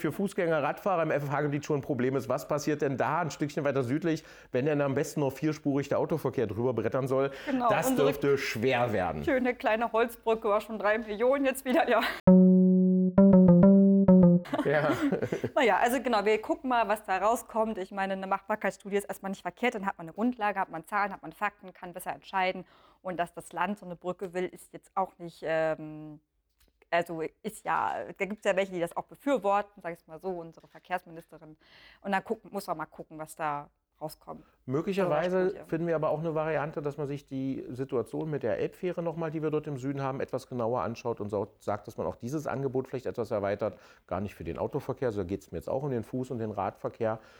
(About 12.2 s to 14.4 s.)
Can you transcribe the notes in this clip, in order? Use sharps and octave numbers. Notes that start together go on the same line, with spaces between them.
F#3
G3
F#3
F3
G3
F#3
F3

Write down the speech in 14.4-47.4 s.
ja. naja, also genau, wir gucken mal, was da rauskommt. Ich meine, eine Machbarkeitsstudie ist erstmal nicht verkehrt, dann hat man eine Grundlage, hat man Zahlen, hat man Fakten, kann besser entscheiden. Und dass das Land so eine Brücke will, ist jetzt auch nicht, ähm, also ist ja, da gibt es ja welche, die das auch befürworten, sage ich mal so, unsere Verkehrsministerin. Und dann gucken, muss man mal gucken, was da rauskommt. Möglicherweise finden wir aber auch eine Variante, dass man sich die Situation mit der Elbfähre nochmal, die wir dort im Süden haben, etwas genauer anschaut und sagt, dass man auch dieses Angebot vielleicht etwas erweitert. Gar nicht für den Autoverkehr, so geht es mir jetzt auch um den Fuß- und den Radverkehr.